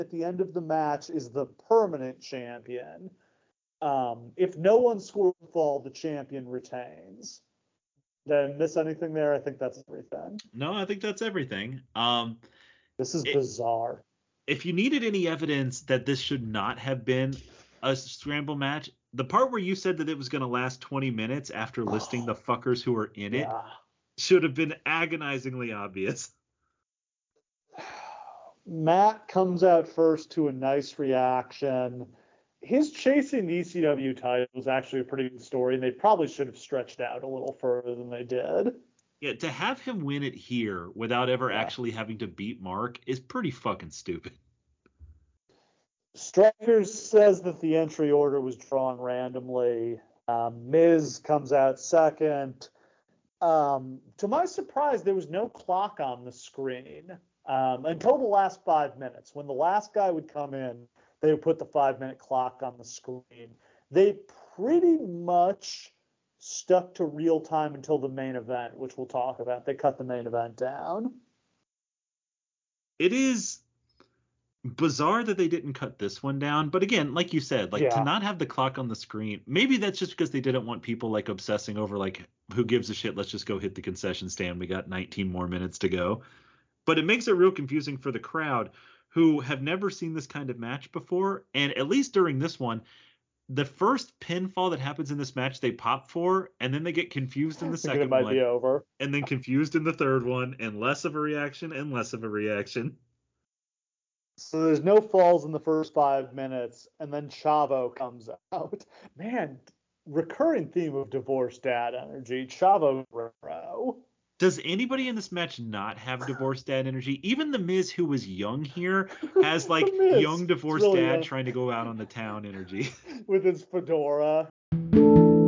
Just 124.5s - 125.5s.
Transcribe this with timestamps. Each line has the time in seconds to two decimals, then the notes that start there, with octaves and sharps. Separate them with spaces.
124.72 E3
124.93 A3 D4 A4
125.16 E3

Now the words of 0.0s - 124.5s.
at the end of the match is the permanent champion. Um, if no one scores a fall, the champion retains. Did I miss anything there? I think that's everything. No, I think that's everything. Um, This is It- bizarre. if you needed any evidence that this should not have been a scramble match, the part where you said that it was going to last 20 minutes after listing the fuckers who were in it Yeah. Should have been agonizingly obvious. Matt comes out first to a nice reaction. His chasing the ECW title was actually a pretty good story, and they probably should have stretched out a little further than they did. Yeah, to have him win it here without ever Yeah. actually having to beat Mark is pretty fucking stupid. Strikers says that the entry order was drawn randomly. Um, Miz comes out second. Um, to my surprise, there was no clock on the screen um, until the last five minutes. When the last guy would come in, they would put the five minute clock on the screen. They pretty much stuck to real time until the main event, which we'll talk about. They cut the main event down. It is bizarre that they didn't cut this one down, but again, like you said, like Yeah. to not have the clock on the screen, maybe that's just because they didn't want people like obsessing over like who gives a shit, let's just go hit the concession stand. We got 19 more minutes to go. But it makes it real confusing for the crowd who have never seen this kind of match before, and at least during this one, the first pinfall that happens in this match they pop for, and then they get confused in the Thinking it second might one, be over. and then confused in the third one, and less of a reaction and less of a reaction. So there's no falls in the first five minutes, and then Chavo comes out. Man, recurring theme of divorce dad energy. Chavo Guerrero. Does anybody in this match not have divorced dad energy? Even the Miz, who was young here, has like young divorced really dad trying to go out on the town energy. with his fedora.